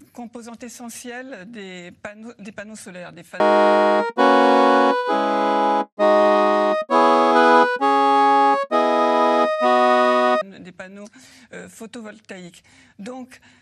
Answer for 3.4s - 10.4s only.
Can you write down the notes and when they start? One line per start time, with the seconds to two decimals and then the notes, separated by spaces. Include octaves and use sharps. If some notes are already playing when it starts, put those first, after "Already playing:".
Already playing: G#3 D#4 F#4 A#4
4.18 A#3 C#4 F#4 B4
5.08 G#3 C#4 E4 G#4
5.99 G#3 D#4 F#4 D#5
6.90 B3 E4 G#4 C#5
7.35 B4
7.80 C#4 G#4 C#5
8.71 B3 E4 G#4 D#5
9.62 B3 F#4